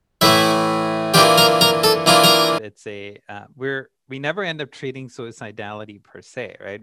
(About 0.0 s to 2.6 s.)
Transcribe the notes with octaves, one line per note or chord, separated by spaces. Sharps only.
A2 E3 A3 E4 E5
E3 A#3 D4 F4 G4 G5
A#4 A#5
A#4 A#5
A4 A5
E3 A#3 D4 F4 A#5
A#4 A#5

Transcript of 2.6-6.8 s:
it's a uh, we're we never end up treating suicidality per se right?